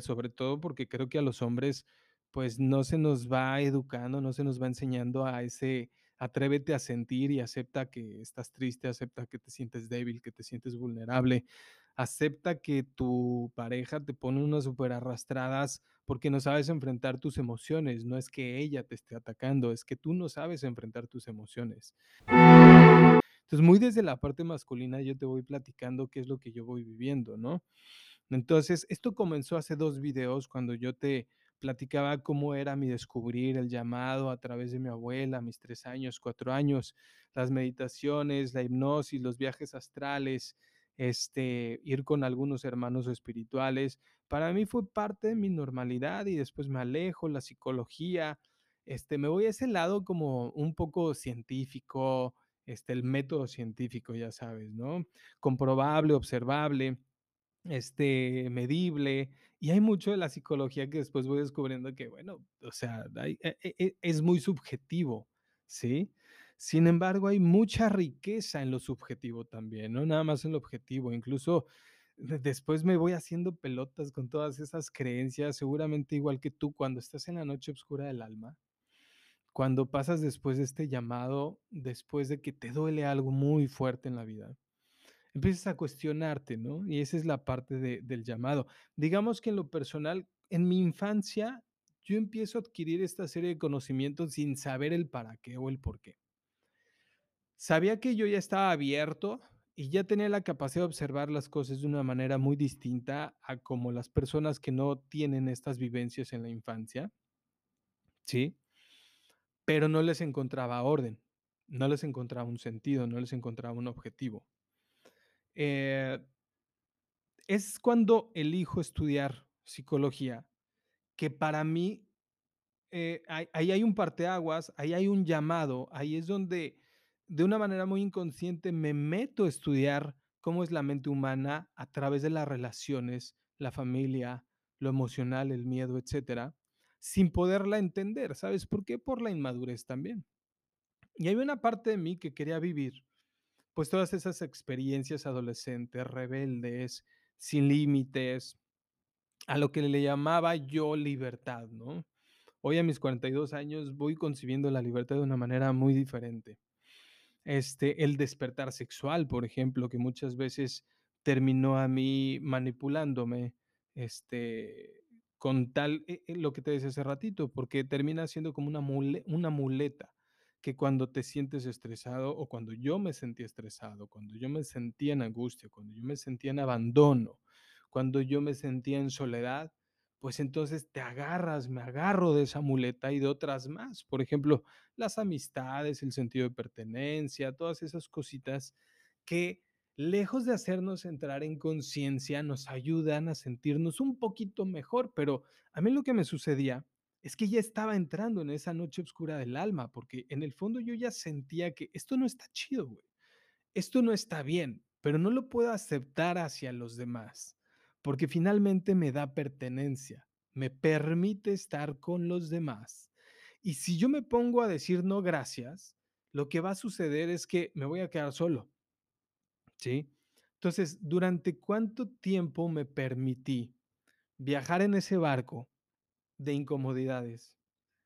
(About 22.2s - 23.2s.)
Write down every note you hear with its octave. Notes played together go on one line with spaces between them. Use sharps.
E3 B3 F#4 A4